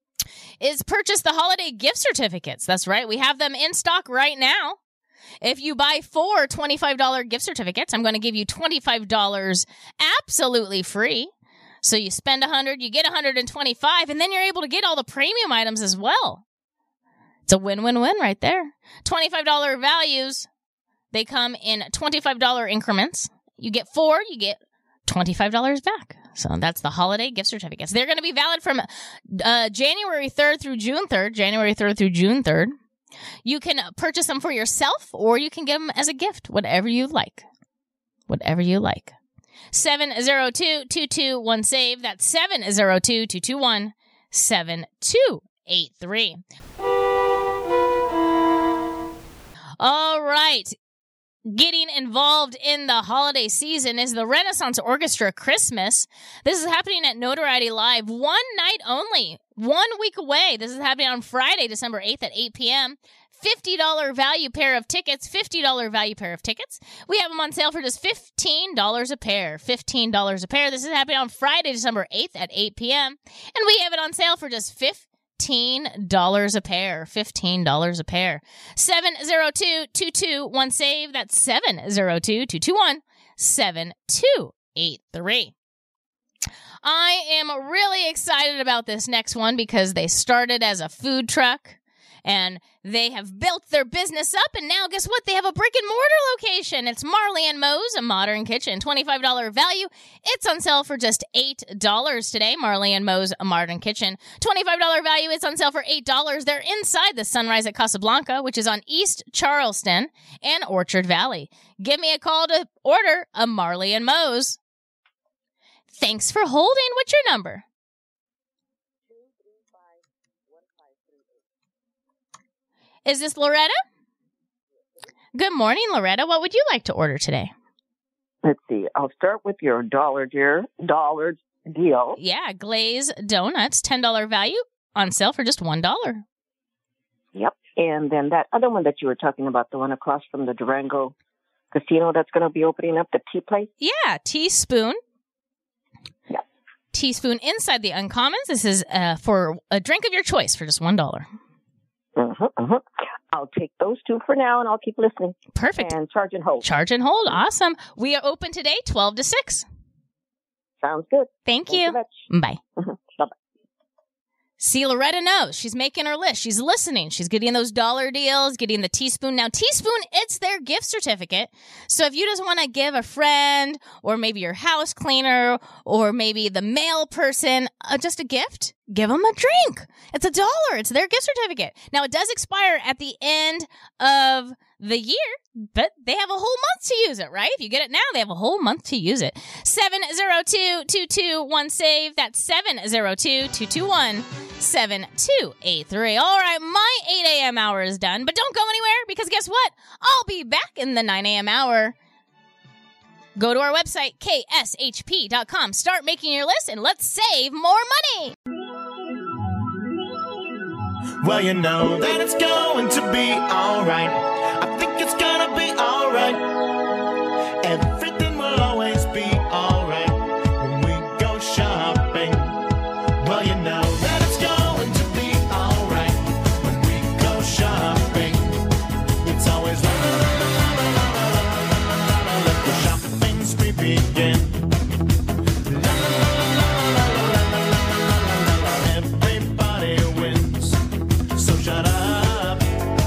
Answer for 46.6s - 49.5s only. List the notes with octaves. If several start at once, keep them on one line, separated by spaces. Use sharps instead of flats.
G4 B4
F4 B4
A#3 E4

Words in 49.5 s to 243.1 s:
All right. Getting involved in the holiday season is the Renaissance Orchestra Christmas. This is happening at Notoriety Live one night only, one week away. This is happening on Friday, December 8th at 8 p.m. $50 value pair of tickets, $50 value pair of tickets. We have them on sale for just $15 a pair. $15 a pair. This is happening on Friday, December 8th at 8 p.m. And we have it on sale for just $15 a pair. $15 a pair. 702-221 save. That's 702-221 7283. I am really excited about this next one because they started as a food truck and they have built their business up and now guess what? They have a brick and mortar location. It's marley and moe's a modern kitchen $25 value. It's on sale for just $8 today. Marley and moe's a modern kitchen $25 value. It's on sale for $8 they're inside the sunrise at casablanca which is on east charleston and orchard valley. Give me a call to order a marley and moe's. Thanks for holding what's your number Is this Loretta? Good morning, Loretta. What would you like to order today? Let's see. I'll start with your dollar dear dollar deal. Yeah, glaze donuts, $10 value on sale for just $1. Yep. And then that other one that you were talking about, the one across from the Durango Casino that's going to be opening up, the tea place. Yeah, teaspoon. Yep. Teaspoon inside the Uncommons. This is uh, for a drink of your choice for just $1. Uh-huh, uh-huh. I'll take those two for now, and I'll keep listening. Perfect. And charge and hold. Charge and hold. Awesome. We are open today, 12 to 6. Sounds good. Thank, Thank you. Bye. Bye-bye. See, Loretta knows. She's making her list. She's listening. She's getting those dollar deals, getting the teaspoon. Now, teaspoon, it's their gift certificate. So if you just want to give a friend or maybe your house cleaner or maybe the mail person uh, just a gift, give them a drink. It's a dollar. It's their gift certificate. Now, it does expire at the end of the year, but they have a whole month to use it, right? If you get it now, they have a whole month to use it. 702-221 save. That's 702-221 7283. All right, my 8 a.m. hour is done, but don't go anywhere because guess what? I'll be back in the 9 a.m. hour. Go to our website, kshp.com. Start making your list and let's save more money. Well, you know that it's going to be alright. I think it's gonna be alright.